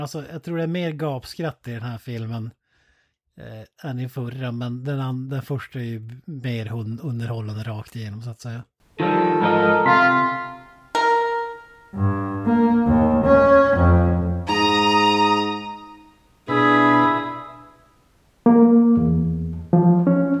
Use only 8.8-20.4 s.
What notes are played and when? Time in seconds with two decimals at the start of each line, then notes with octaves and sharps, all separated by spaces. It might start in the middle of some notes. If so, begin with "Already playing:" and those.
9.00 D#3 F3 G3 F4 A4
9.42 G#2 F3 A#4 D#5
9.86 C3 F4 C6 B6
10.95 A#4
11.95 G2
12.45 A#3
12.87 D#2
13.24 C#4
13.76 F2
14.49 G#2 A#5 D#6
16.48 B2 D4 E4 G#4 B4 E5
18.46 A#3
18.97 E2
19.73 F3
20.07 C#4